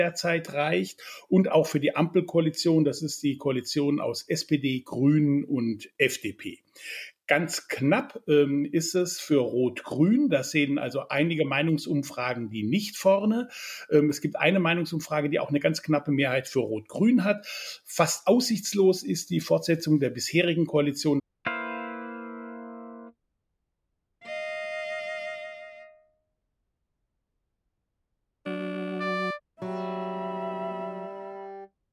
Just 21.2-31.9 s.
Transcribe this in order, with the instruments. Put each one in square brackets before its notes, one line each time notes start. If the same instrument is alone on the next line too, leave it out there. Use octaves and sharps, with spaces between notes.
[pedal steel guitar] A#3 E4 B4 C5 F5
[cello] D#5 F5
[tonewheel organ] F#3 [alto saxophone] D4
[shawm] D5
[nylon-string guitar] F#3 [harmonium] G3 [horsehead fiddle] E5 B5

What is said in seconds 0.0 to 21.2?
derzeit reicht und auch für die Ampelkoalition, das ist die Koalition aus SPD, Grünen und FDP. Ganz knapp ähm, ist es für Rot-Grün. Das sehen also einige Meinungsumfragen, die nicht vorne. Ähm, es gibt eine Meinungsumfrage, die auch eine ganz knappe Mehrheit für Rot-Grün hat. Fast aussichtslos ist die Fortsetzung der bisherigen Koalition.